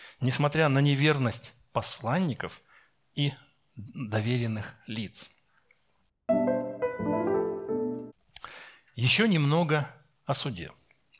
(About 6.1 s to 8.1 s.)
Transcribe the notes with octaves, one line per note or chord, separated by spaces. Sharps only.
B2 G3 D4 E5
C5
B4
A2 F3 A3
D4
E4
F4
G4
A4
B2 A3 D4 A4